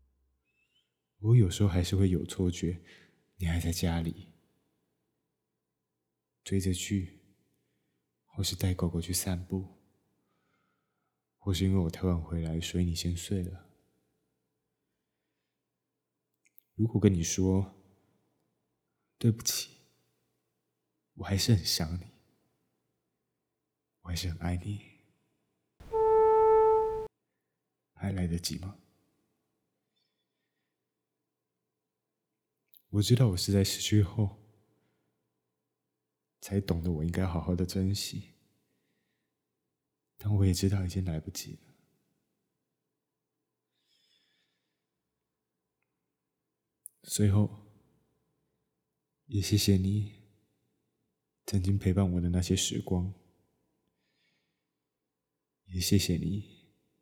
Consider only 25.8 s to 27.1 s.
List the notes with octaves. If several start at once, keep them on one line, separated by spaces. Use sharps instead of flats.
A4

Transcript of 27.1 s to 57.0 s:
还来得及吗？我知道我是在失去后，才懂得我应该好好的珍惜，但我也知道已经来不及了。最后，也谢谢你曾经陪伴我的那些时光，也谢谢你。